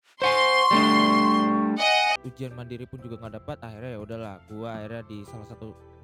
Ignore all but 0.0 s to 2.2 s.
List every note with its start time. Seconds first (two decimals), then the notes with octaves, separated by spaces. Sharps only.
0.22 C5 F#5 G#5 C6 C#6
0.71 G3 A3 D4
1.79 D#5 F#5 G#5